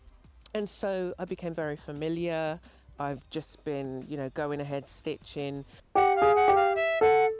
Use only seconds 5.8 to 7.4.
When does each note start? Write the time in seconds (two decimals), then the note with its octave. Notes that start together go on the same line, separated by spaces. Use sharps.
5.95 G4 F#5
6.16 F5
6.22 G#4
6.35 F#5
6.48 G4
6.55 F5
6.75 E5
7.01 A4 F#5